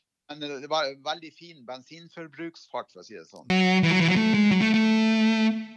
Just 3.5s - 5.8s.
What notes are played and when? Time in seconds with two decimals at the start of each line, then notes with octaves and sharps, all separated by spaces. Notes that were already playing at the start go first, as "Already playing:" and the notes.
Already playing: F#3
3.83 E3
3.91 F#3
4.00 E3
4.08 F#3
4.16 A3
4.34 G#3
4.51 F#3
4.61 A3
4.74 A3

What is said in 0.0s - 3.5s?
Men det var veldig fin bensinforbruksfart, for å si det sånn.